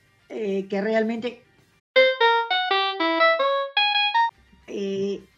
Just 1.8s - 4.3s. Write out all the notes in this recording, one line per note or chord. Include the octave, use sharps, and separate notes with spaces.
C5
A#4
F#5
G4
E4
E5
C#5
G#5
G#5
A#5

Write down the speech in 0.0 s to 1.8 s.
eh, que realmente